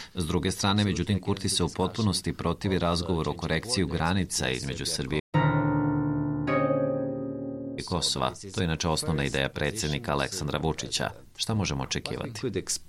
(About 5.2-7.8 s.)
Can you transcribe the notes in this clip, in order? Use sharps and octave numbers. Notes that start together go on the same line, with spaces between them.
D#1 D2 E4 A#5
C4 C#4 G4 G#4 C#5 D#5